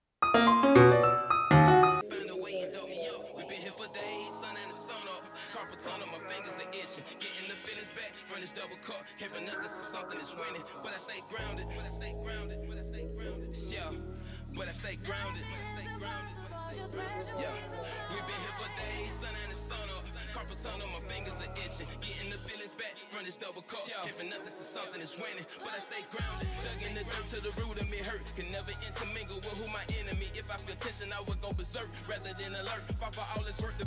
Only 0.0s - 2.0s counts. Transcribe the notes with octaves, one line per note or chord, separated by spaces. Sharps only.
D#6
A#3
C6
C#4
B2
D5
E6
D#6
D#2
F#4
D#6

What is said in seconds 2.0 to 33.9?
find a way and dug me up. We've been here for days, sun and the sun up. Carpal tunnel, my fingers are itching. Getting the feelings back from this double cup. Came for nothing, so something is winning. But I stay grounded. But I stay grounded. But I stay grounded. Yeah. But I stay grounded. But I stay grounded. Yeah, we've been here for days, sun Carpal tunnel, my fingers are itching. Getting the feelings back from this double cup. Giving nothing to something is winning, but I stay grounded. Dug in the dirt to the root of me hurt. Can never intermingle with who my enemy. If I feel tension, I would go berserk rather than alert. Fought for all it's worth to